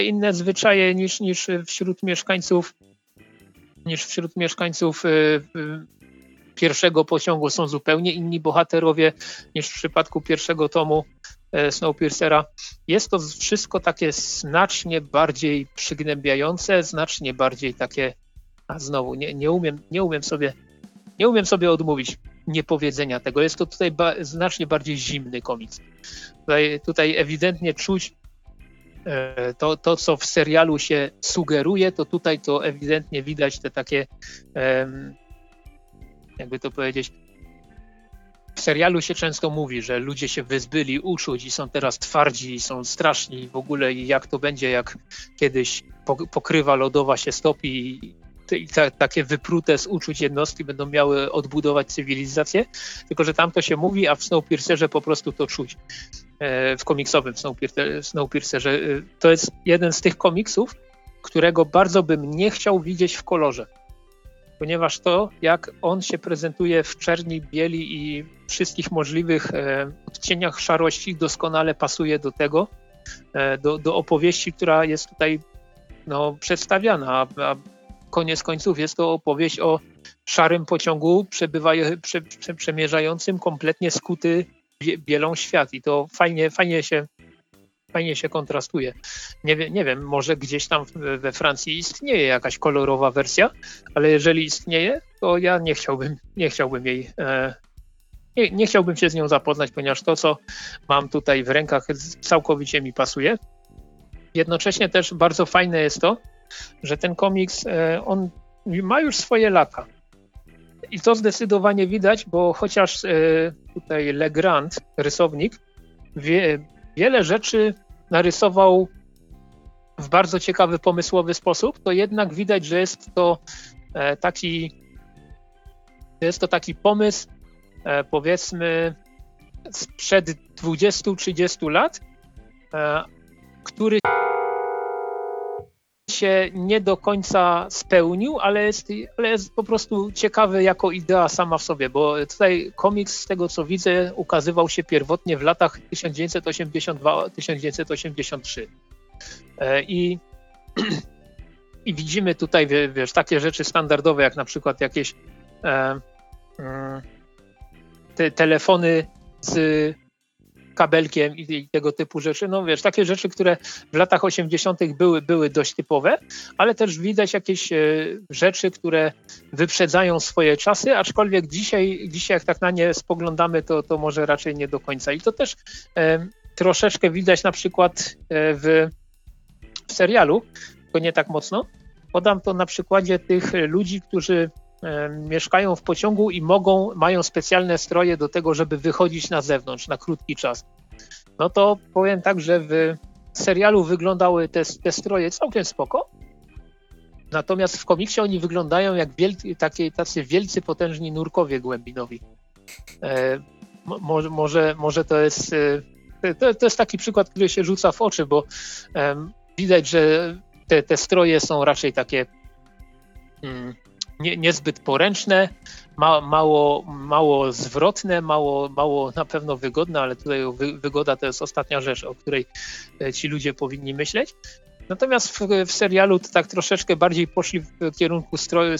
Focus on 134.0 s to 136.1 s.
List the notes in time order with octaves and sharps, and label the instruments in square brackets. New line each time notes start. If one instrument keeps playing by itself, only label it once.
[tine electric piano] G4 G#4 A#4 B4 F5 F#5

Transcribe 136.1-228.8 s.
się nie do końca spełnił, ale jest, ale jest po prostu ciekawy jako idea sama w sobie, bo tutaj komiks, z tego co widzę, ukazywał się pierwotnie w latach 1982-1983. I I widzimy tutaj, wiesz, takie rzeczy standardowe, jak na przykład jakieś e, mm, te telefony z kabelkiem i, i, tego typu rzeczy. No wiesz, takie rzeczy, które w latach 80. były, były dość typowe, ale też widać jakieś e, rzeczy, które wyprzedzają swoje czasy, aczkolwiek dzisiaj, dzisiaj jak tak na nie spoglądamy, to, to może raczej nie do końca. I to też e, troszeczkę widać na przykład e, w w serialu, tylko nie tak mocno. Podam to na przykładzie tych ludzi, którzy mieszkają w pociągu i mogą, mają specjalne stroje do tego, żeby wychodzić na zewnątrz na krótki czas. No to powiem tak, że w serialu wyglądały te, te stroje całkiem spoko, natomiast w komiksie oni wyglądają jak takie, tacy wielcy, potężni nurkowie głębinowi. E, mo, może, może to jest e, to, to, jest taki przykład, który się rzuca w oczy, bo widać, że te, te stroje są raczej takie mm, nie, niezbyt poręczne, ma, mało, mało zwrotne, mało, mało na pewno wygodne, ale tutaj wy, wygoda to jest ostatnia rzecz, o której e, ci ludzie powinni myśleć. Natomiast w, w, serialu to tak troszeczkę bardziej poszli w kierunku stroj,